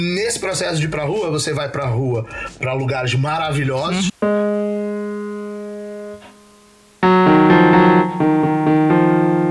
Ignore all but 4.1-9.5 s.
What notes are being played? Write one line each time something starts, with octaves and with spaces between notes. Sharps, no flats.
G#3
F#3
D#3
F3
F#3
D#3
D#3
D#3
F3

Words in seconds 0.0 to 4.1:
nesse processo de ir pra rua, você vai pra rua pra lugares maravilhosos